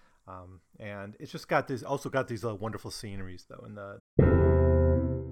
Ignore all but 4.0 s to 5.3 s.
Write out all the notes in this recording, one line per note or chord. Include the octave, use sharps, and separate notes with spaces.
E2 C3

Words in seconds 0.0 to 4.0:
Um, and it's just got this, also got these uh, wonderful sceneries, though, and the,